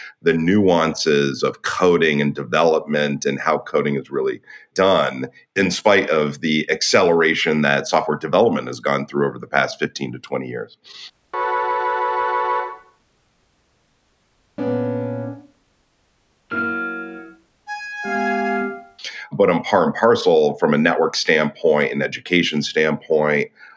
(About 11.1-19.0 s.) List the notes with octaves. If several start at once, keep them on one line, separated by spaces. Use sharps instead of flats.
F#4 A4 B4 C#5
A#2 B3 C#4 D4
F#3 A#3 E4 F6
G#5
G#3 B3 G4 F5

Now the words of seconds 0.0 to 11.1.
the nuances of coding and development and how coding is really done, in spite of the acceleration that software development has gone through over the past 15 to 20 years.